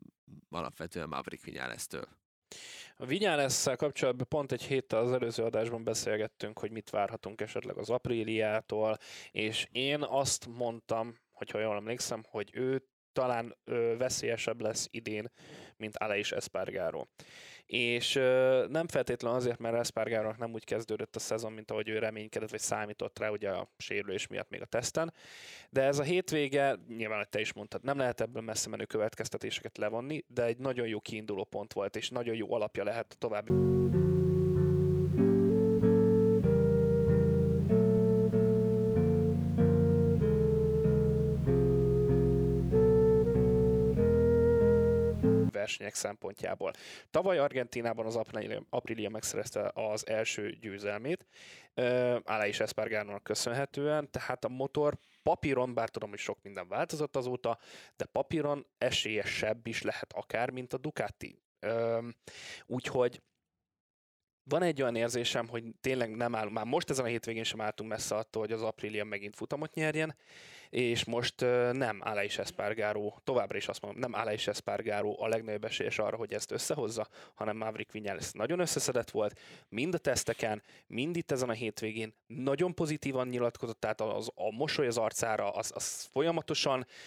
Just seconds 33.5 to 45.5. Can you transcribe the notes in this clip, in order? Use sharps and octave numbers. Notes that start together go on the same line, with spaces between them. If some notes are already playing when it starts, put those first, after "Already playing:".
Already playing: F#2 C#3 F#3 A#3 F#4
F#2 D3 F3 F#4
F#2 D3 F3
F#4
A2 F#3 A#3 C#4 G4
A4
A2 F#3 A#3 C#4 A4
F2 C#3 E3 G3 A#4
F2 C#3 E3 G3
A#2 F#3 A3 A4
A#2 F#3 A3 A4
F#2 D3 F3 A#3
F#2 D3 F3 A#3 A#4
D#2 C#3 E3 G#3 A4
D#2 C#3 E3 G#3
C2 C3 F3 G#4
C2 C3 F3
C#2 B2 F#3 A4
A#4
C#2 B2 F#3 A4
E2 B2 G#3 A#4
E2 B2 G#3
A2 F3 G#3 C4 A4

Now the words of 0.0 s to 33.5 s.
alapvetően Maverick Vinyálesztől. A Vinyálesszel kapcsolatban pont egy héttel az előző adásban beszélgettünk, hogy mit várhatunk esetleg az Apriliától, és én azt mondtam, hogyha jól emlékszem, hogy ő talán ö, veszélyesebb lesz idén, mint Aleix Espargaro. És ö, nem feltétlenül azért, mert Espargarónak nem úgy kezdődött a szezon, mint ahogy ő reménykedett, vagy számított rá ugye a sérülés miatt még a teszten, de ez a hétvége, nyilván, hogy te is mondtad, nem lehet ebből messze menő következtetéseket levonni, de egy nagyon jó kiinduló pont volt, és nagyon jó alapja lehet a további